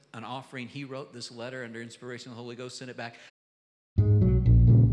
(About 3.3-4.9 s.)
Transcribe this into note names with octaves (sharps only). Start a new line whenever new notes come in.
G#2 G#3
B1 F#3
A#1
A#2 C#3 G3